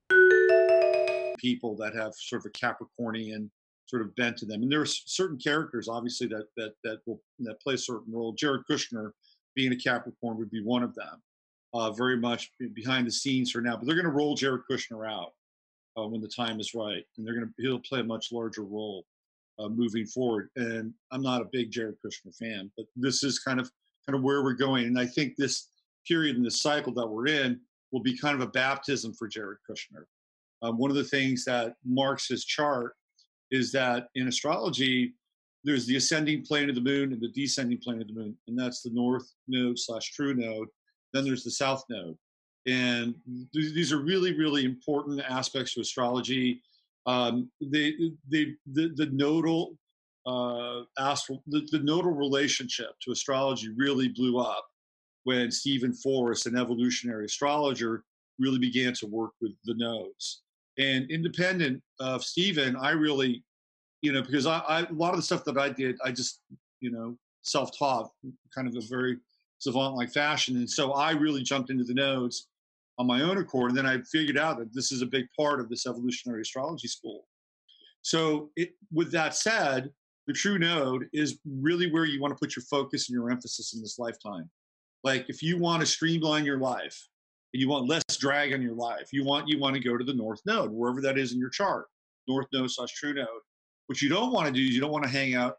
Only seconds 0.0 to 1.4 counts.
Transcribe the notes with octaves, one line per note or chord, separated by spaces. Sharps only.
F#4
A4
E5
E5
D#5
D#5
D#5